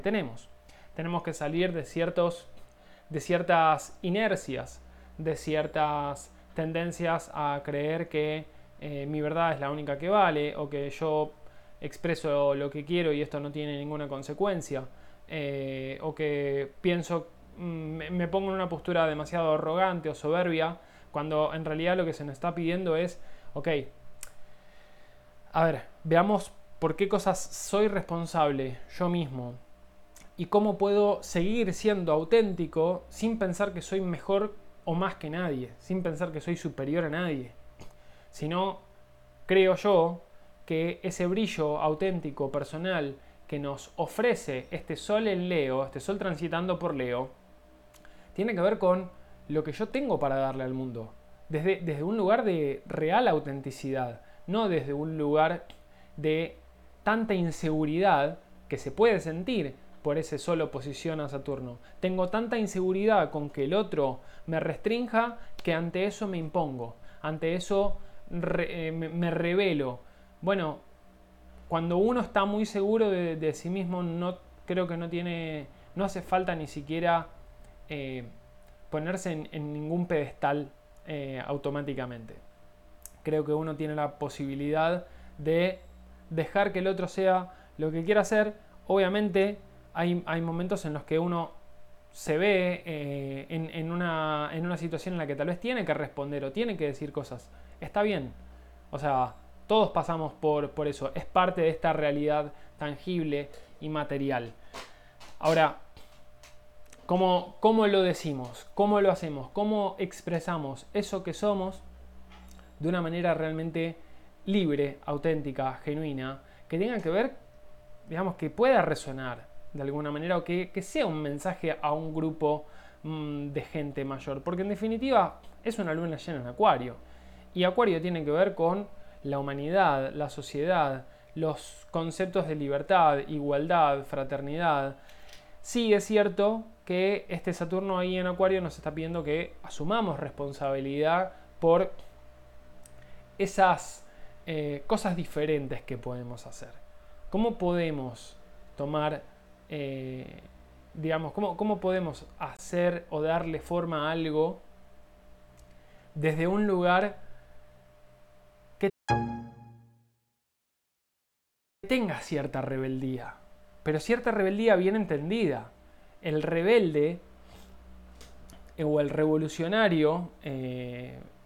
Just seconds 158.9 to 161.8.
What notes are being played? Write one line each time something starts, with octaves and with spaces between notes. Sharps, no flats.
C#2 A#2 G#5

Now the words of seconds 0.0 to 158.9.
tenemos. Tenemos que salir de, ciertos, de ciertas inercias, de ciertas tendencias a creer que eh, mi verdad es la única que vale o que yo expreso lo que quiero y esto no tiene ninguna consecuencia eh, o que pienso mm, me pongo en una postura demasiado arrogante o soberbia cuando en realidad lo que se nos está pidiendo es ok a ver veamos por qué cosas soy responsable yo mismo y cómo puedo seguir siendo auténtico sin pensar que soy mejor o más que nadie, sin pensar que soy superior a nadie sino creo yo que ese brillo auténtico, personal, que nos ofrece este sol en Leo, este sol transitando por Leo, tiene que ver con lo que yo tengo para darle al mundo. Desde, desde un lugar de real autenticidad, no desde un lugar de tanta inseguridad que se puede sentir por ese sol oposición a Saturno. Tengo tanta inseguridad con que el otro me restrinja que ante eso me impongo. Ante eso eh, me, revelo. Bueno, cuando uno está muy seguro de, sí mismo, no creo que no tiene, no hace falta ni siquiera eh, ponerse en, ningún pedestal eh, automáticamente. Creo que uno tiene la posibilidad de dejar que el otro sea lo que quiera hacer. Obviamente hay, momentos en los que uno se ve en, en, una, situación en la que tal vez tiene que responder o tiene que decir cosas está bien. O sea, todos pasamos por, por eso. Es parte de esta realidad tangible y material. Ahora, ¿cómo, ¿cómo lo decimos? ¿Cómo lo hacemos? ¿Cómo expresamos eso que somos de una manera realmente libre, auténtica, genuina, que tenga que ver, digamos, que pueda resonar de alguna manera o que, sea un mensaje a un grupo mm, de gente mayor? Porque en definitiva es una luna llena en acuario. Y Acuario tiene que ver con la humanidad, la sociedad, los conceptos de libertad, igualdad, fraternidad. Sí es cierto que este Saturno ahí en Acuario nos está pidiendo que asumamos responsabilidad por esas eh, cosas diferentes que podemos hacer. ¿Cómo podemos tomar, eh, digamos, cómo, cómo podemos hacer o darle forma a algo desde un lugar que